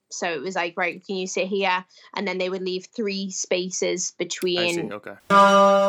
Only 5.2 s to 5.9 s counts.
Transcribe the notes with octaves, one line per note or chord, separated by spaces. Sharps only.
G3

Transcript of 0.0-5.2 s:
So it was like, right, can you sit here? And then they would leave three spaces between Okay.